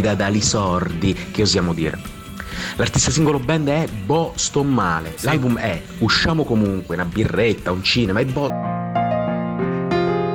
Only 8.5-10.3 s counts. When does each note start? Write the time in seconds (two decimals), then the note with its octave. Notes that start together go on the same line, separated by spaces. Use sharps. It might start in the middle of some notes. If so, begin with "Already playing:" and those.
Already playing: A#2 F3 D#5
8.63 A#2 F3
8.95 A#2 F3 F5
9.11 D#5
9.27 A#2 F3
9.59 C3 F3
9.91 C3 F3 F4
10.07 G#4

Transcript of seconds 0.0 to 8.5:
da dali sordi, che osiamo dire? L'artista singolo band è Bo Sto Male. L'album è Usciamo comunque, una birretta, un cinema e Bo